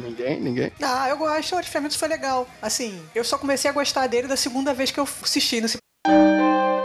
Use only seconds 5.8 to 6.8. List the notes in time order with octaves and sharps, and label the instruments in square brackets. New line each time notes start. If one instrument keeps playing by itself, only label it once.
[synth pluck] G3 D#4 [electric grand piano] D5 G5
[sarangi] C5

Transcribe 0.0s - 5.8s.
Ninguém, ninguém. Ah, eu gosto, o Artifamentos foi legal. Assim, eu só comecei a gostar dele da segunda vez que eu assisti, não sei